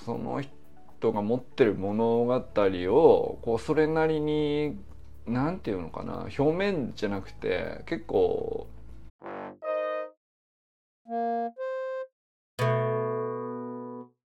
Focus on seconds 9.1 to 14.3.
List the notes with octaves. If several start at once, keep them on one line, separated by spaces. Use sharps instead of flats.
G1
D#4 A#4 C5 D#5
A#3
C5
B2 A3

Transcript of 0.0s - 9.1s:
その人が持ってる物語をこうそれなりに何て言うのかな表面じゃなくて結構